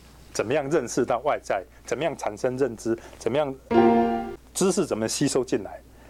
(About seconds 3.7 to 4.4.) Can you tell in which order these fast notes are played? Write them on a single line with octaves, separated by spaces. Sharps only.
A#3 F4 G4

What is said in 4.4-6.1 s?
知识怎么吸收进来。